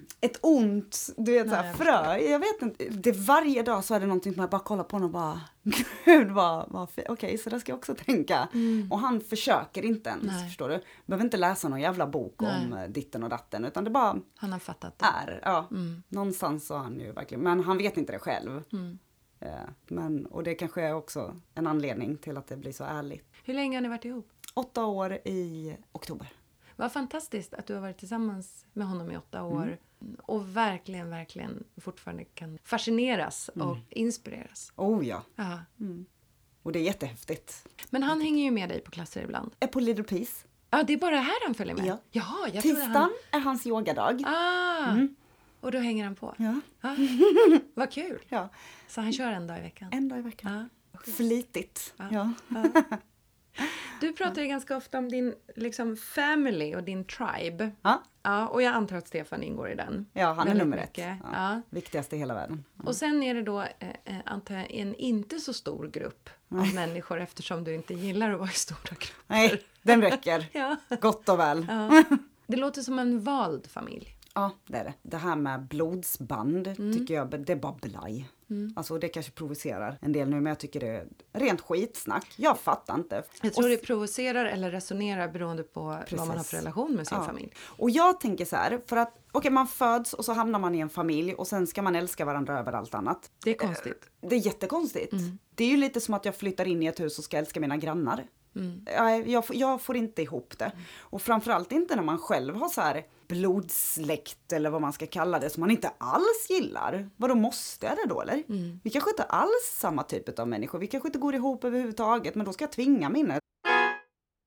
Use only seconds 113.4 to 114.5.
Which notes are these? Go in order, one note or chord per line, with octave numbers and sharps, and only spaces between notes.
F#3 B3 F4 G#4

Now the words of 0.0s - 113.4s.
ett ont, du vet så Nej, här, jag frö. Jag vet inte, det varje dag så är det någonting som jag bara kollar på honom och bara, gud vad, vad okej så där ska jag också tänka. Och han försöker inte ens, Nej. förstår du. Behöver inte läsa någon jävla bok Nej. om ditten och datten, utan det bara Han har fattat det. är. Ja, någonstans så har han ju verkligen, men han vet inte det själv. Eh, Men, och det kanske är också en anledning till att det blir så ärligt. Hur länge har ni varit ihop? Åtta år i oktober. Vad fantastiskt att du har varit tillsammans med honom i åtta år och verkligen, verkligen fortfarande kan fascineras och inspireras. Oh ja. Ja. Och det är jättehäftigt. Men han hänger ju med dig på klasser ibland. Är på Little Peace. Ja, det är bara här han följer med? Ja. Jaha, jag Tisdagen han... är hans yogadag. Ah! Och då hänger han på? Ja. Ja. Vad kul! ja. Så han kör en dag i veckan? En dag i veckan. Ja. Flitigt. Ja. Ja. Du pratar ju ganska ofta om din liksom, family och din tribe. Ja, Ja, och jag antar att Stefan ingår i den. ja han är nummer ett. mycket. Ja. Ja. Viktigast i hela världen. Och sen är det då, eh, eh, antar jag, en inte så stor grupp av människor eftersom du inte gillar att vara i stora grupper. Nej, den räcker. Ja. Gott och väl. Ja. ja. Det låter som en vald familj. Det är det. Det här med blodsband Mm. tycker jag, det är bara blaj. Alltså det kanske provocerar en del nu, men jag tycker det är rent skitsnack. Jag fattar inte. Jag tror och, det provocerar eller resonerar beroende på vad man har Precis. för relation med sin Ja. familj. och jag tänker så här, för att okej man föds och så hamnar man i en familj och sen ska man älska varandra över allt annat. Det är konstigt. Det är jättekonstigt. Mm. Det är ju lite som att jag flyttar in i ett hus och ska älska mina grannar. Mm. Jag, jag, får- jag får inte ihop det. Och framförallt inte när man själv har så här blodsläkt eller vad man ska kalla det som man inte alls gillar. Vadå måste jag det då eller? Mm. Vi kanske inte alls samma typ av människor. Vi kanske inte går ihop överhuvudtaget men då ska jag tvinga mina.